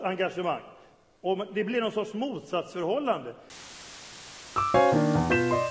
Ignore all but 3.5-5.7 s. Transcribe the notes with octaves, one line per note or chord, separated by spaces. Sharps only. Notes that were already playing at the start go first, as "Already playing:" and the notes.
D6 E6
C#4 F#4 C5 C#5 F5 G#5
D#3 A#3 D4
E2
B2 F4 B4 G6 B6 E7
D5 D#5 C6